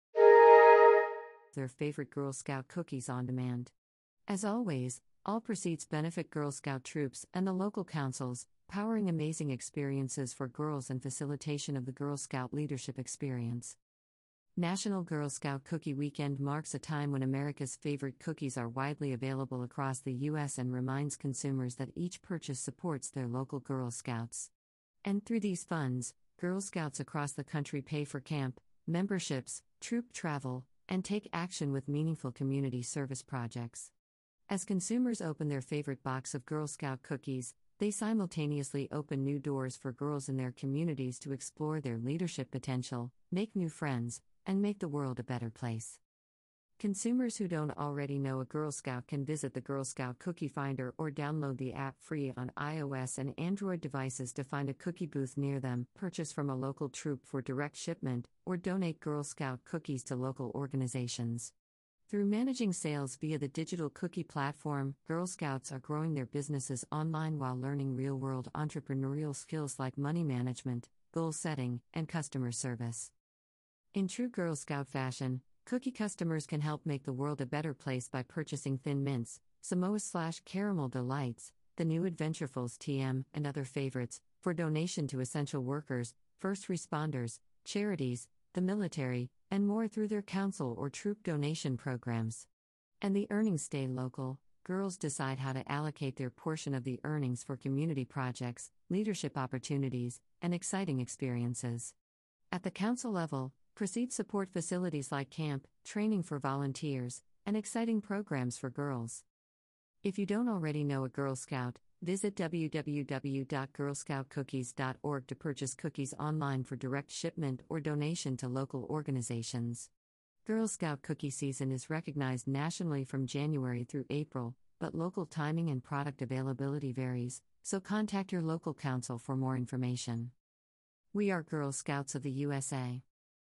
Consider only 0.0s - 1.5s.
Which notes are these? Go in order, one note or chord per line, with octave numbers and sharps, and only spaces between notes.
G#4 A#4 D#5